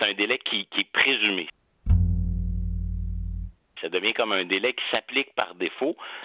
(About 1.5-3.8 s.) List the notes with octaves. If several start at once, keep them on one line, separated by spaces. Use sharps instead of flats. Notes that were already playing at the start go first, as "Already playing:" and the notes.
G1 F2